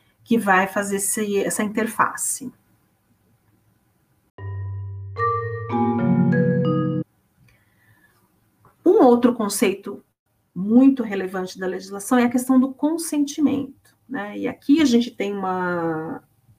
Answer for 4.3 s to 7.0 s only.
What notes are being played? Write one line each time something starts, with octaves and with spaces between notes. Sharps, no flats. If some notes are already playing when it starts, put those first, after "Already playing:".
G2
A2 A#4 D6 A#6
A#3 B3 F4 G4 G#5
C#3 F3 F#3 A#3
B4 G#6
D#4